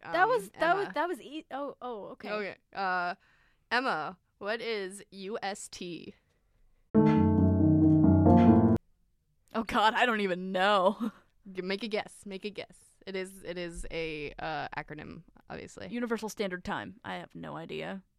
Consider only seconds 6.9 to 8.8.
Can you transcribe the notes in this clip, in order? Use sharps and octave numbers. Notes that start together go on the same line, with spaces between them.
D#3 A3
F#2
F#2
D#3
D#3
F#2
F3 A#3
A2